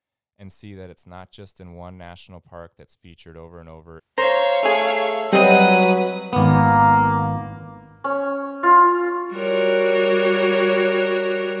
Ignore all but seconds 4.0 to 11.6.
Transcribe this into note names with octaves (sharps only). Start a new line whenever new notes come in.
C5 C#5 F5 A#5
A3 G#4
F#3 G3 C4 B4 D#5 D#6
G#1 A#3 B3
C#4
F4
G3 F#4 A#4 C#5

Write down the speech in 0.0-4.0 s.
and see that it's not just in one national park that's featured over and over